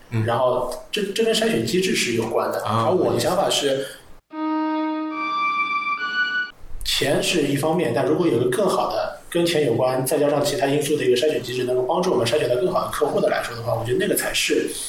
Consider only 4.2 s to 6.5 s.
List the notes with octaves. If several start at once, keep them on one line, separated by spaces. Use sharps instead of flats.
D#4
D6
F#6